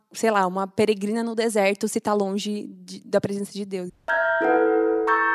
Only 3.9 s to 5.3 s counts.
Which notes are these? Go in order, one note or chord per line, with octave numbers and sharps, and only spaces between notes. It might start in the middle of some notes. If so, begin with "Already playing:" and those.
E5 A#5 F6 G6 G#6
E4 A4 B4 F#5
A#5 C#6 E6 G6 A6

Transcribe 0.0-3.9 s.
sei lá, uma peregrina no deserto se está longe de, da presença de Deus.